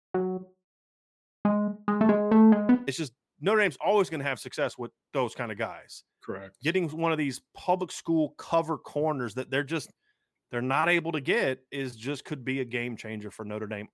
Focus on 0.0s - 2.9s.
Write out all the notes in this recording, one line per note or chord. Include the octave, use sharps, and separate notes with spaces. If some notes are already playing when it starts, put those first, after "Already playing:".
F#3
G#3
G#3
A3
G#3
A3
G#3
B3